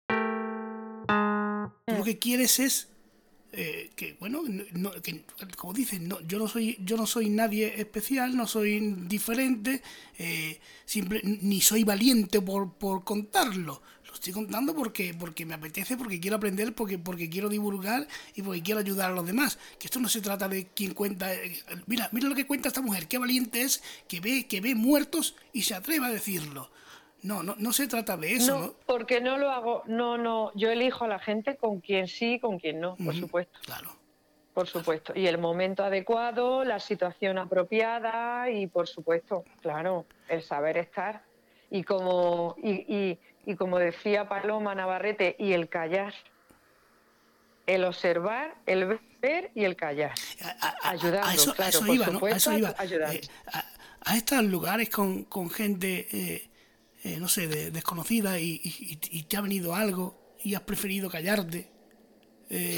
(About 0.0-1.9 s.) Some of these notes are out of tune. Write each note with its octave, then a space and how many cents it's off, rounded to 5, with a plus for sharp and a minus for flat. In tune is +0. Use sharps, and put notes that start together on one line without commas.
A3 +0 G4 +0 A#4 +0
G#3 +0 A5 +10